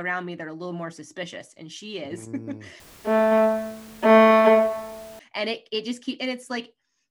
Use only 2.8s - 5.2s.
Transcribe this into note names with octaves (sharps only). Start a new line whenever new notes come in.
A3
A3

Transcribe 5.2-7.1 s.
and it it just keep and it's like